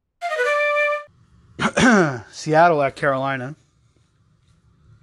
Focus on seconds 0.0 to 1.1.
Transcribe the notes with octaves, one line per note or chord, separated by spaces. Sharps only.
F5
D#5
B4
D5